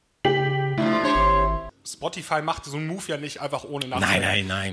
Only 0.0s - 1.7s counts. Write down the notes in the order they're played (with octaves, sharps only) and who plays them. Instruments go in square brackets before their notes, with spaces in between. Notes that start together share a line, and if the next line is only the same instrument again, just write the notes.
[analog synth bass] C#3 [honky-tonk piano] G4 B6 F#7
[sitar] B2 D3 F3 [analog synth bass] A3 [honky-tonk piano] E4
[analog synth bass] D4 [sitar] G4 C5 C#5
[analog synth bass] G#1